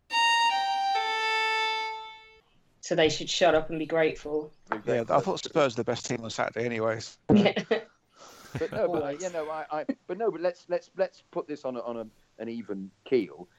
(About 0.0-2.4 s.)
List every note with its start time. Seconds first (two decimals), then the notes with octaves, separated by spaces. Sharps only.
0.11 A#5
0.52 G5
0.95 A4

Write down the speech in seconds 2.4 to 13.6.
So they should shut up and be grateful. Yeah, I thought Spurs were the best team on Saturday, anyways. But no, but you know, I, I, but no, but let's let's let's put this on a, on a, an even keel.